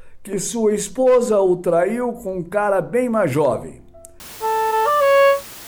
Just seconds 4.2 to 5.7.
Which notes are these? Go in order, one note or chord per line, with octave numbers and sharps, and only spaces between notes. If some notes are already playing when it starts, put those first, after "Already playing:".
A4
A4
D5
C#5